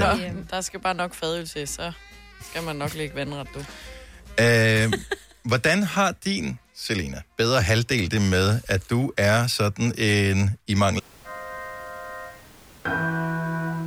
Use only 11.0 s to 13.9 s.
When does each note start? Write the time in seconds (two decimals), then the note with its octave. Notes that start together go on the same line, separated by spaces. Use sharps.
11.25 C5 D#5 F5
12.85 E3 E4 F#4 B4 G6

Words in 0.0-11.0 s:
nok. Der skal bare nok fadøl til, så skal man nok lægge vandret, du. Øh, hvordan har din, Selina, bedre halvdel det med, at du er sådan en, i mangel